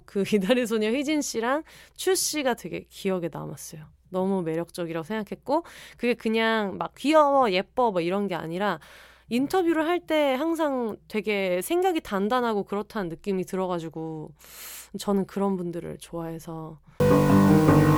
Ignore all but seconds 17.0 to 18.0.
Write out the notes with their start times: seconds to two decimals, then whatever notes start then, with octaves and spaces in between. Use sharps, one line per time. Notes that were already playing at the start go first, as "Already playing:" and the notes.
Already playing: G1 G2 B4
17.11 G1
17.30 G2
17.48 D#3
17.68 G1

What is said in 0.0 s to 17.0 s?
그 이달의 소녀 희진 씨랑 추 씨가 되게 기억에 남았어요. 너무 매력적이라고 생각했고 그게 그냥 막 귀여워 예뻐 뭐 이런 게 아니라 인터뷰를 할 때 항상 되게 생각이 단단하고 그렇다는 느낌이 들어가지고 저는 그런 분들을 좋아해서